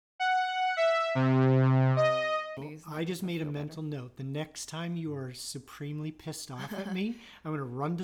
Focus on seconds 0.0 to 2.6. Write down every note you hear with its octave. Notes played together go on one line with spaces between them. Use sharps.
F#5
E5
C3
D#5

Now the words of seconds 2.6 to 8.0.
80s. and I just made a better. mental note. The next time you are supremely pissed off at me, I'm going to run to